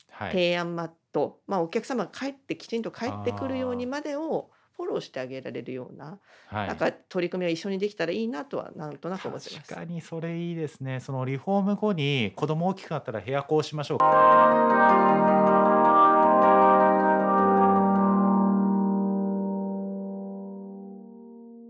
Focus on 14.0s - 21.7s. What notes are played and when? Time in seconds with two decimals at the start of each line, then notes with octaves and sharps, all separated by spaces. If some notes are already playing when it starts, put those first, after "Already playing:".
Already playing: D#3 C4 D#4 F4 A#4 F5
14.12 A#3 C5
14.32 A#3 D#5
14.51 D#4 D#5
14.70 G3 D#4
14.89 G3 F4
15.08 D#3
15.27 D#3
15.47 G3
15.65 A#3
15.85 A#3
16.04 D#4
16.23 C3
16.42 A#3 A#4
16.62 D#4
16.80 D#4
17.00 D#4
17.19 G3
17.38 G2
17.57 A#3
17.76 G3
17.95 A#2